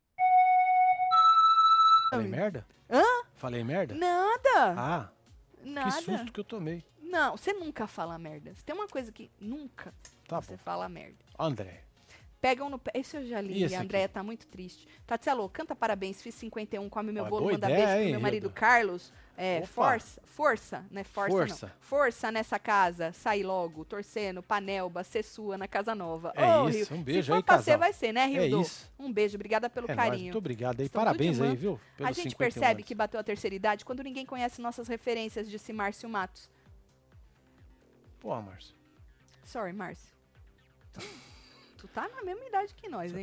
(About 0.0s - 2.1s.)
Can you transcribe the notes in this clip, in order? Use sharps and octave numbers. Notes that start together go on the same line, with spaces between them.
F#5
E6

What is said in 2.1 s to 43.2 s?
Falei merda? Hã? Falei merda? Nada! Ah, nada. que susto que eu tomei. Não, você nunca fala merda. Se tem uma coisa que nunca Tá você bom. fala merda. André. Pegam no pé. Esse eu já li, a aqui? Andréia tá muito triste. Tatselo, canta parabéns, fiz 51, come meu Ó, bolo, manda ideia, beijo pro hein, meu marido Hilda? Carlos. É, Opa. força, força, né? Força, Força. não. Força nessa casa, sai logo, torcendo, panelba, ser sua na casa nova. É Ô, isso, Rio, um beijo Se for aí, pra casal. ser, vai ser, né, É Rildo? isso. Um beijo, obrigada pelo É nóis, carinho. muito obrigado aí. Parabéns aí, viu? A gente 51 percebe anos. que bateu a terceira idade quando ninguém conhece nossas referências, disse Márcio Matos. Pô, Márcio. Sorry, Márcio. Tu tá na mesma idade que nós, Você hein?